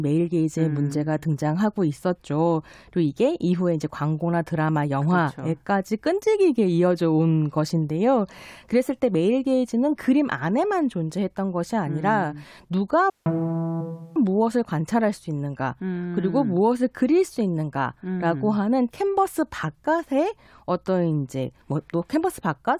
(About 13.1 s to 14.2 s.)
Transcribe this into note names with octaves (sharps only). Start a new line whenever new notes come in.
E3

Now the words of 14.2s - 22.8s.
무엇을 관찰할 수 있는가, 음. 그리고 무엇을 그릴 수 있는가라고 음. 하는 캔버스 바깥에 어떤 이제 뭐또 캔버스 바깥,